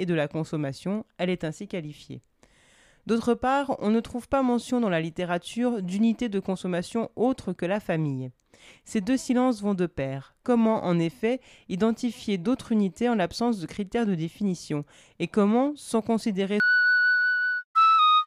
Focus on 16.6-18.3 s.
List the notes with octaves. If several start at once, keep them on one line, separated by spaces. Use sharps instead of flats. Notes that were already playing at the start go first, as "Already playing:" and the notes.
Already playing: F#6
E6
D#6